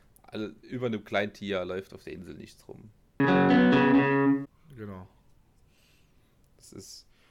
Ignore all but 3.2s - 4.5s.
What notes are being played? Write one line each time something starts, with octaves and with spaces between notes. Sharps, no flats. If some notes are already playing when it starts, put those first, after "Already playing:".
Already playing: C#3
F#3
B3
C#3
C#3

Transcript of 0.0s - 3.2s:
also über einem Kleintier läuft auf der Insel nichts rum.